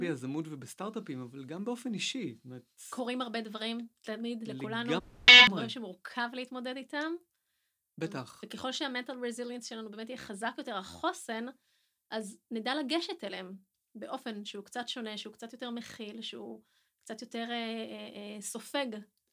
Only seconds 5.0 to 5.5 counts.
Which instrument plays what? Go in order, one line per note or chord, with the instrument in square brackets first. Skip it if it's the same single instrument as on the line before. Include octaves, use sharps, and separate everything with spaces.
[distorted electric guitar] B3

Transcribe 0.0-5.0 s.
ביזמות ובסטארט-אפים, אבל גם באופן אישי. באמת... קורים הרבה דברים, תמיד, לכולנו, לגמרי.